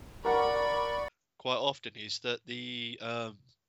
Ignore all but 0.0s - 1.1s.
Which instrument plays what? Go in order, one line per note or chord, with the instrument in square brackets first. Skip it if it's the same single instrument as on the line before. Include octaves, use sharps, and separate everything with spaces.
[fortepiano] A#4 F#5 [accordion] D5 C#6 [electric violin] B5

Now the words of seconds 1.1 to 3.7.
quite often is that the um,